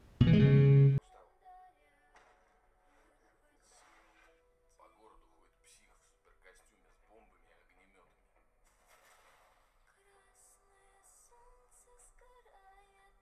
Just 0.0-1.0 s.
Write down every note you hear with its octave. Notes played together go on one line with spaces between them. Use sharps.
B2
E3
G#3
C#3